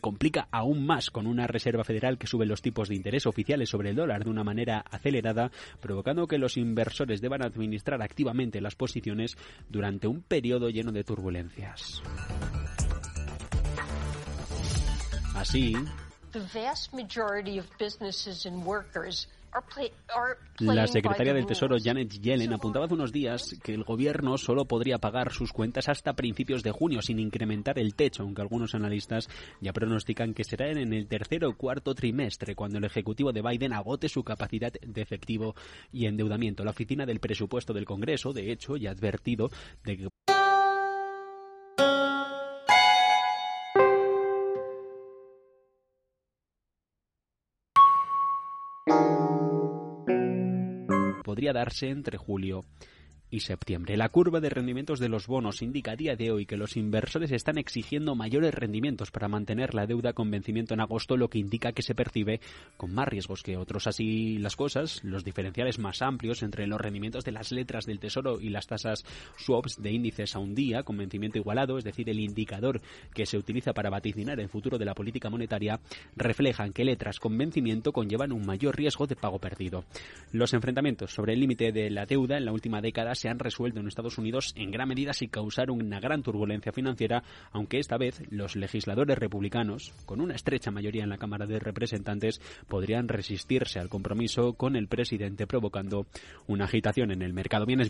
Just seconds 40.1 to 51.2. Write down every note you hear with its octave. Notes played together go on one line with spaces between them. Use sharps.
G4
C#4
F#5 G#5 B5 C7
G4 C5
C#6
D#3 E3 D4 F#4 G#4 A#4
B2 F#3
G2 C#5 C6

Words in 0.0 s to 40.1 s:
complica aún más con una Reserva Federal que sube los tipos de interés oficiales sobre el dólar de una manera acelerada, provocando que los inversores deban administrar activamente las posiciones durante un periodo lleno de turbulencias. Así, la secretaria del Tesoro Janet Yellen apuntaba hace unos días que el gobierno solo podría pagar sus cuentas hasta principios de junio sin incrementar el techo, aunque algunos analistas ya pronostican que será en el tercer o cuarto trimestre cuando el ejecutivo de Biden agote su capacidad de efectivo y endeudamiento. La oficina del presupuesto del Congreso, de hecho, ya ha advertido de que